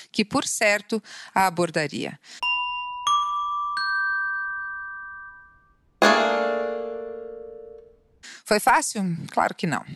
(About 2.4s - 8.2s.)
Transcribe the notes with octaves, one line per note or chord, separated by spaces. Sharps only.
B5
D6
G6
A3 A#3 D4 G#4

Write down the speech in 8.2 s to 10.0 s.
Foi fácil? Claro que não.